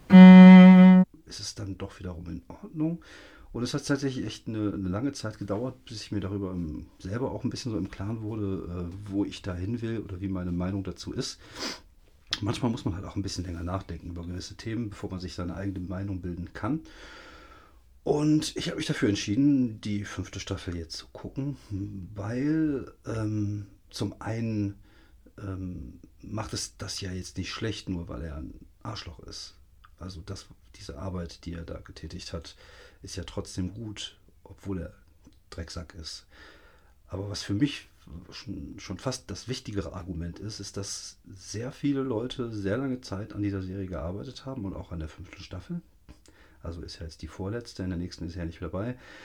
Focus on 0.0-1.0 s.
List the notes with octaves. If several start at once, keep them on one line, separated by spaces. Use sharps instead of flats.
F#3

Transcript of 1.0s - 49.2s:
ist es dann doch wiederum in Ordnung. Und es hat tatsächlich echt eine, eine, lange Zeit gedauert, bis ich mir darüber selber auch ein bisschen so im Klaren wurde, äh, wo ich da hin will oder wie meine Meinung dazu ist. Manchmal muss man halt auch ein bisschen länger nachdenken über gewisse Themen, bevor man sich seine eigene Meinung bilden kann. Und ich habe mich dafür entschieden, die fünfte Staffel jetzt zu gucken, weil ähm, zum einen ähm, macht es das ja jetzt nicht schlecht, nur weil er ein Arschloch ist. Also das, diese Arbeit, die er da getätigt hat, ist ja trotzdem gut, obwohl er Drecksack ist. Aber was für mich schon, schon fast das wichtigere Argument ist, ist, dass sehr viele Leute sehr lange Zeit an dieser Serie gearbeitet haben und auch an der fünften Staffel. Also ist ja jetzt die vorletzte, in der nächsten ist er ja nicht dabei.